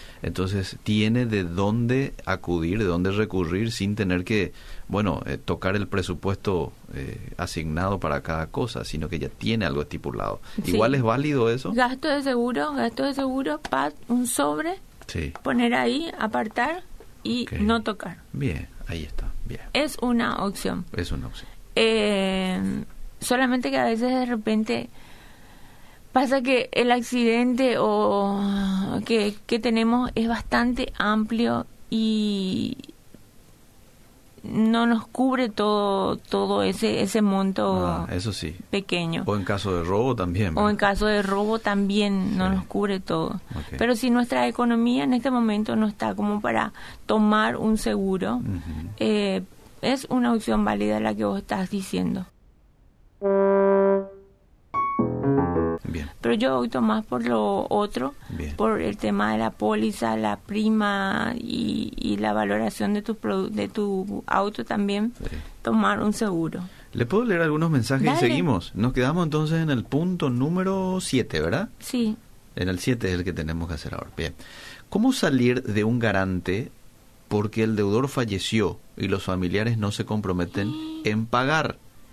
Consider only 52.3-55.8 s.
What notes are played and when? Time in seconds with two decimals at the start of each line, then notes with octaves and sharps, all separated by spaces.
53.23 G3
54.74 C#6
54.99 E1
55.23 C#3
55.37 F2
55.55 E2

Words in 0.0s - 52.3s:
Entonces tiene de dónde acudir, de dónde recurrir sin tener que, bueno, eh, tocar el presupuesto eh, asignado para cada cosa, sino que ya tiene algo estipulado. Sí. Igual es válido eso. Gasto de seguro, gasto de seguro, un sobre, Sí. poner ahí, apartar y no tocar. Bien, ahí está, bien. Es una opción. Es una opción. Eh, solamente que a veces de repente pasa que el accidente o que, que tenemos es bastante amplio y no nos cubre todo todo ese ese monto Ah, eso sí. pequeño O en caso de robo también. o en caso de robo también no nos cubre todo. Pero si nuestra economía en este momento no está como para tomar un seguro, eh, es una opción válida la que vos estás diciendo.